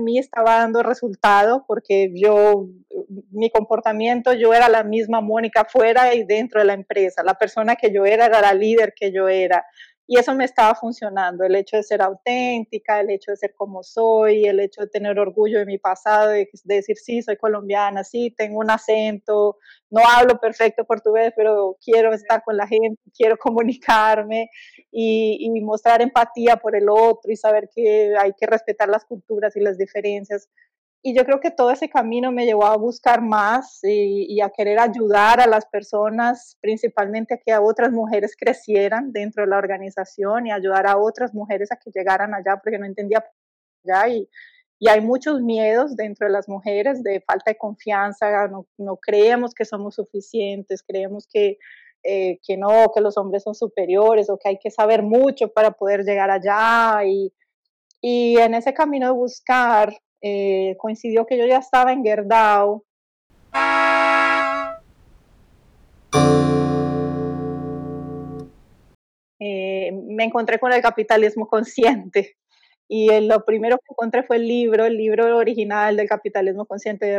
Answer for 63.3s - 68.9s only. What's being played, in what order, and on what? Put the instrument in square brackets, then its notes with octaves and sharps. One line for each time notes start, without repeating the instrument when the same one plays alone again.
[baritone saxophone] C#4 [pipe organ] E4 A#4 G#5 [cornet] E5
[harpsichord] F2 D3 D6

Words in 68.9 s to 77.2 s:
eh, me encontré con el capitalismo consciente. Y lo primero que encontré fue el libro, el libro original del capitalismo consciente de